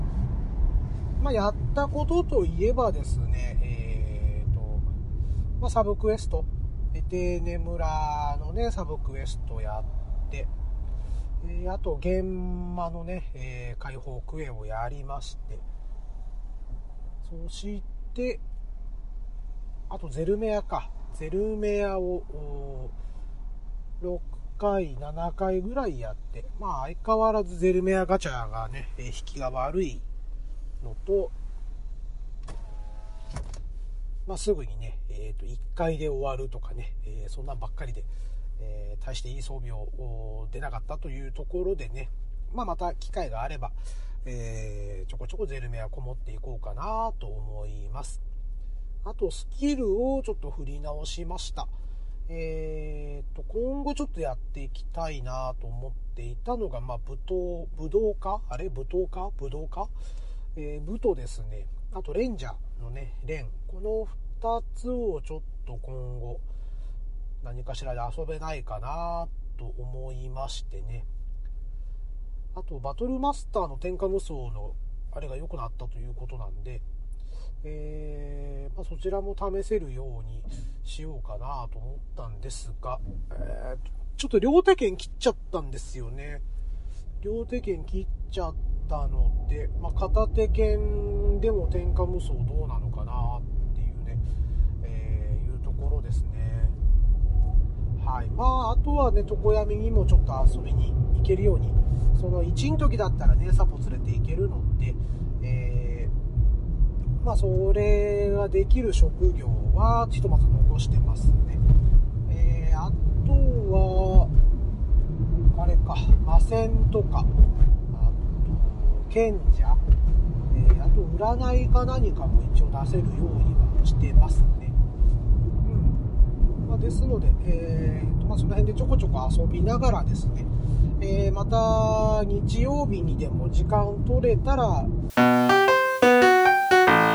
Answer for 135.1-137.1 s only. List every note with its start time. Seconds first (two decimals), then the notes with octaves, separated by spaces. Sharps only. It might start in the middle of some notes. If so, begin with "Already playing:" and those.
135.17 B2
135.49 G4
135.68 C5
136.02 B3
136.22 F#4
136.45 G5
136.71 F#4
136.87 A1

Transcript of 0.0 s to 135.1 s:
まあ、やったことといえばですね、えーと、まあ、サブクエスト、エテーネ村のね、サブクエストやって、えあと、現場のね、えー解放クエをやりまして、そして、あと、ゼルメアか。ゼルメアを、6 回、7回ぐらいやって、まあ、相変わらずゼルメアガチャがね、え引きが悪い のと、まあ、すぐにね、えっ、と、1回で終わるとかね、えーそんなんばっかりで、えー大していい装備を出なかったというところでね、まあ、また機会があれば、えーちょこちょこゼルメアこもっていこうかなと思います。あと、スキルをちょっと振り直しました。えー、と、今後ちょっとやっていきたいなと思っていたのが、まあ、武闘、武道家？あれ？武闘家？武道家？えー、武とですね、あとレンジャーのね、レン。この二つをちょっと今後、何かしらで遊べないかなと思いましてね。あと、バトルマスターの天下無双のあれが良くなったということなんで、えーまあ、そちらも試せるようにしようかなと思ったんですが、えーちょっと両手剣切っちゃったんですよね。両手剣切っちゃったので、まあ、片手剣でも天下無双どうなのかなっていうね、えーいうところですね。はい。まあ、あとはね、床闇にもちょっと遊びに行けるように、その1の時だったらね、サポ連れて行けるので、えーまあ、それができる職業は、ひとまず残してますね。えーあとは、あれか、魔戦とか、賢者、えーあと、占いか何かも一応出せるようにはしてますね。うん。まあ、ですので、えーまあ、その辺でちょこちょこ遊びながらですね、えーまた、日曜日にでも時間取れたら、